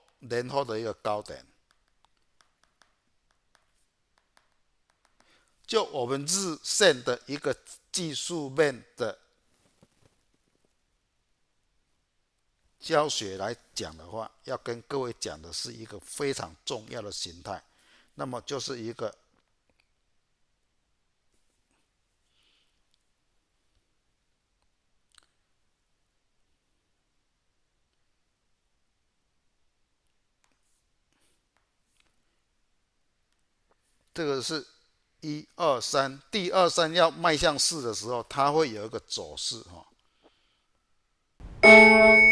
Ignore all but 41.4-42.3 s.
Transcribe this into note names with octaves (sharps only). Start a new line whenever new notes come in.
A3 G#4 E5 C#7